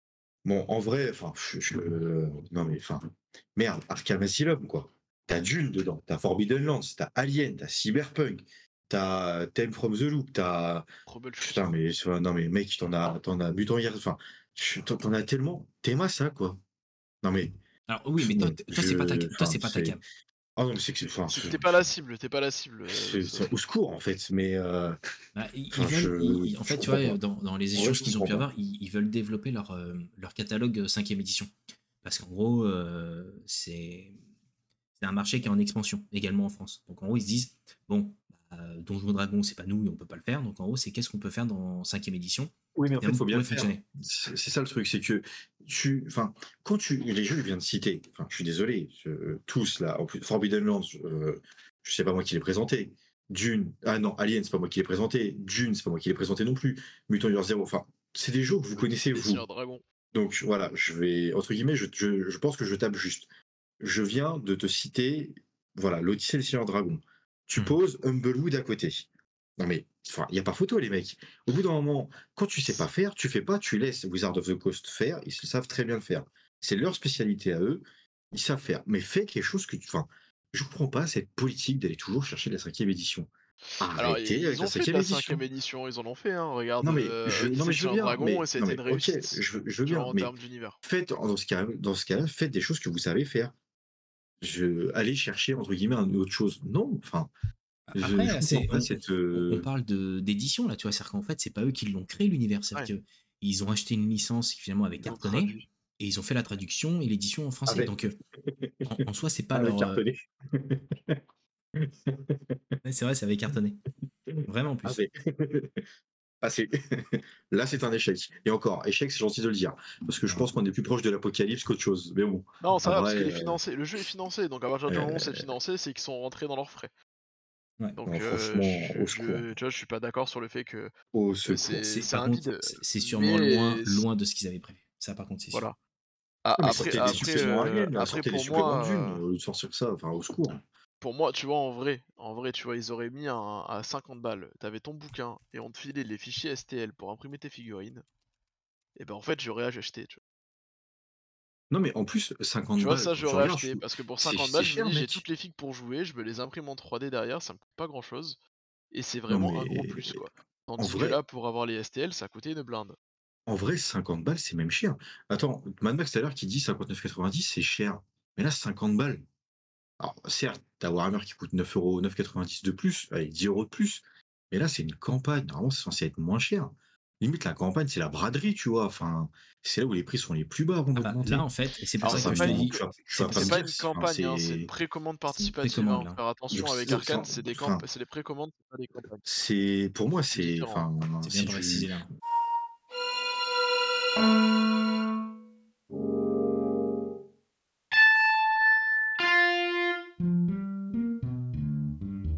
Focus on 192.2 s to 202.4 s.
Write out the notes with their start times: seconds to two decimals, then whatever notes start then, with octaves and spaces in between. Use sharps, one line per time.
192.22 A#5
192.93 B4 F6
194.16 A3
195.92 F#2 C#3 G#3 A#3 G4 G#4
197.94 A5
199.20 F4
200.20 F3
200.48 G3
200.94 A#3
201.23 B2
201.54 D2
202.01 G2
202.24 D#2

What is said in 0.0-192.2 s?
Bon, en vrai, enfin, je, non, mais enfin, merde, Arkham Asylum, quoi. T'as Dune dedans, t'as Forbidden Lands, t'as Alien, t'as Cyberpunk, t'as Theme from the Loop, t'as. Putain, mais non, mais mec, t'en as, t'en as Mutant Year, enfin, t'en as tellement. T'aimes ça, quoi. Non, mais. Alors oui, mais toi, c'est pas ta, toi, c'est pas ta cam. Ah non, mais c'est que. Enfin, T'es pas la cible, t'es pas la cible. euh, c'est au secours, en fait, mais. euh, Bah, ils, Enfin, ils veulent, je- ils- en je fait, tu vois, dans, dans les échanges qu'ils ont pu avoir, ils, ils veulent développer leur, euh, leur catalogue 5 édition. Parce qu'en gros, euh, c'est c'est un marché qui est en expansion, également en France. Donc en gros, ils se disent, bon, bah, Donjons et Dragons, c'est pas nous et on peut pas le faire. Donc en gros, c'est qu'est-ce qu'on peut faire dans 5 édition Oui, mais en fait, il faut bien le Pour faire. fonctionner. C'est ça le truc, c'est que tu, enfin, quand tu, les jeux que je viens de citer, enfin, je suis désolé, je- tous là, en plus, Forbidden Lands, euh, je sais pas moi qui l'ai présenté. Dune, ah non, Alien, c'est pas moi qui l'ai présenté. Dune, c'est pas moi qui l'ai présenté non plus. Mutant Year Zero, enfin, c'est des jeux que vous connaissez vous. Donc voilà, je vais, entre guillemets, je, je, je pense que je tape juste. Je viens de te citer, voilà, l'Odyssée des Seigneurs Dragons. Tu poses Humblewood à côté. Non mais, enfin, il n'y a pas photo, les mecs. Au bout d'un moment, quand tu sais pas faire, tu fais pas, tu laisses Wizard of the Coast faire, ils savent très bien le faire. C'est leur spécialité à eux, ils savent faire. Mais fais quelque chose que tu. Enfin, je comprends pas cette politique d'aller toujours chercher la cinquième édition. Alors, Arrêtez ils avec ont la fait cinquième la édition. cinquième édition, ils en ont fait, hein. Regarde, Non mais, euh, je, non, Odyssée mais je veux bien. Dragons, mais- et non, une réussite. je, veux- je veux bien, en mais termes d'univers. faites dans ce cas dans ce cas faites des choses que vous savez faire je allez chercher entre guillemets une autre chose non enfin Après, je c'est- on, cette on- euh, on parle de- d'édition là, tu vois, c'est-à-dire qu'en fait, c'est pas eux qui l'ont créé l'univers, c'est-à-dire qu'ils ont acheté une licence qui finalement cartonné traduit. et ils ont fait la traduction et l'édition en français. Avec- Donc euh, en, en soi, c'est pas avec leur. euh, ouais, c'est vrai, ça avait cartonné. Vraiment en plus. Ah, Ah, là c'est un échec et encore échec c'est gentil de le dire parce que je pense qu'on est plus proche de l'apocalypse qu'autre chose mais bon Non, ça va, parce vrai, est euh, financé. Le jeu est financé, donc à partir du euh, moment où c'est financé, c'est qu'ils sont rentrés dans leurs frais. Ouais. Donc, Non, euh, franchement, je, au secours. je- tu vois, je suis pas d'accord sur le fait que. c'est- C'est sûrement mais- loin, loin de ce qu'ils avaient prévu. Ça, par contre, c'est sûr. Voilà. Ah, après, après, euh, après, pour moi, d'une euh, de sortir ça enfin au secours pour moi, tu vois, en vrai, en vrai, tu vois, ils auraient mis un, à 50 balles. T'avais ton bouquin et on te filait les fichiers STL pour imprimer tes figurines. Et ben en fait, j'aurais acheté. Tu vois, non mais en plus 50 Tu vois, balles, ça, j'aurais acheté je- parce que pour c'est- 50 c'est balles, cher, dis, j'ai toutes les figues pour jouer, je me les imprime en 3D derrière, ça me coûte pas grand chose. Et c'est vraiment un gros plus, quoi. Tandis vrai- que là, pour avoir les STL, ça coûtait une blinde. En vrai, 50 balles, c'est même cher. Attends, Mad Max tout à l'heure qui dit 59,90, c'est cher. Mais là, 50 balles. Alors, certes, t'as Warhammer qui coûte 9 euros, 9,90 de plus, allez, 10 euros de plus. Mais là, c'est une campagne. Normalement, c'est censé être moins cher. Limite, la campagne, c'est la braderie, tu vois. Enfin, c'est là où les prix sont les plus bas avant Ah bah, d'augmenter. là, en fait, et c'est pour Alors, ça que pas une- tu c'est- pas une enfin, campagne, hein, c'est- une précommande participative. précommande, hein. Faire attention avec c'est- Arkane, c'est- des enfin- camp- c'est des précommandes, c'est pas des campagnes. C'est, pour moi, c'est, enfin, C'est bien préciser là.